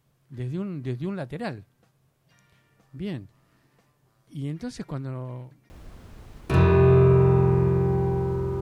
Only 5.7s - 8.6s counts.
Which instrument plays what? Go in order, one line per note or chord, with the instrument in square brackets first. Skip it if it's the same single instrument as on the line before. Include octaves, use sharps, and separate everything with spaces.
[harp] C2 F2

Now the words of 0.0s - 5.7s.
desde un, desde un lateral. Bien. Y entonces cuando,